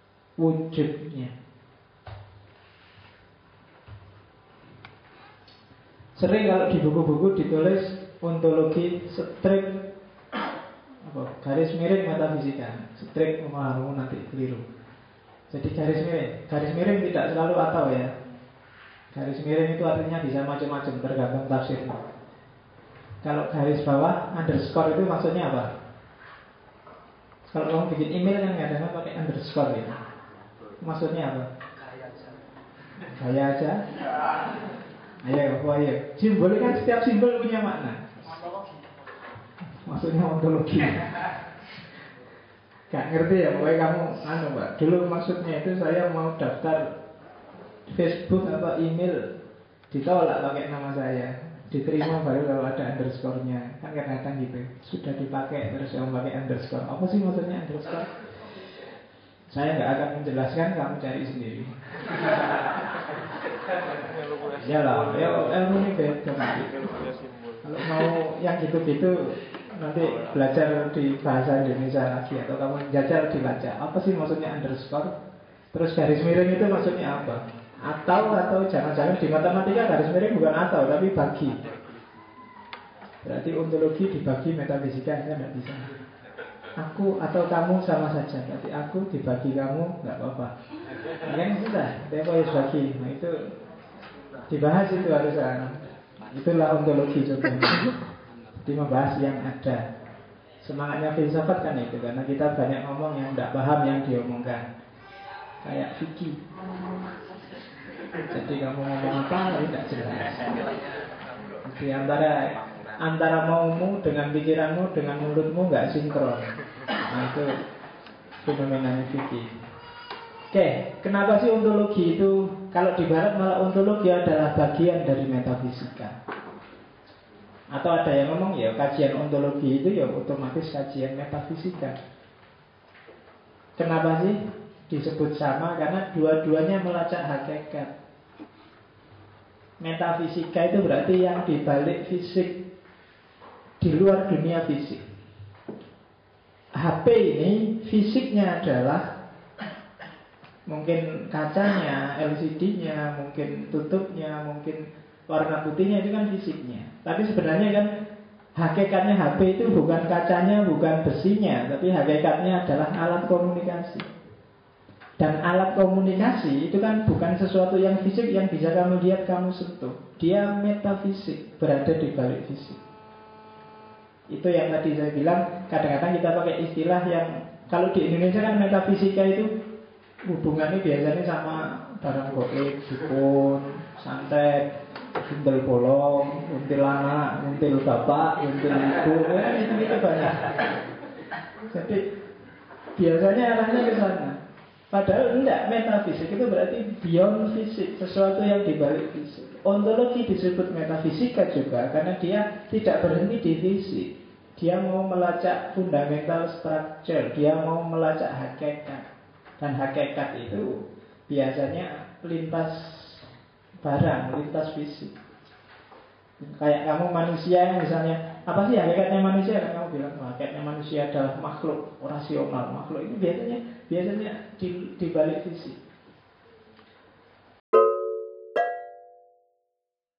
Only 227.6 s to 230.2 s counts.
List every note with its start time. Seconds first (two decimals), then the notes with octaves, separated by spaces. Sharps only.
227.73 F#4 A4 B4 C#5
228.56 B4 D5 F5